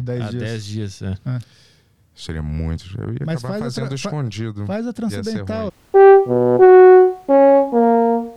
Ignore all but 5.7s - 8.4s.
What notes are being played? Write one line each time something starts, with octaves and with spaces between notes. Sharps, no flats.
G4
B2
F#4
C#4
A#3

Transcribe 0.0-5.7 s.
10 Há dias. 10 dias. É. Seria muito. Eu ia Mas acabar faz a fazendo escondido. Faz a transcendental.